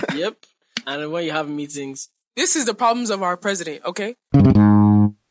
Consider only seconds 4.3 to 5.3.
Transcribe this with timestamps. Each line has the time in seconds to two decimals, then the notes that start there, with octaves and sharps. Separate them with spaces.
4.34 C#3
4.39 G2
4.45 C3
4.50 G2
4.55 G#2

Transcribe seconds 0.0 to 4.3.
Yep. And when you have meetings, This is the problems of our president, okay?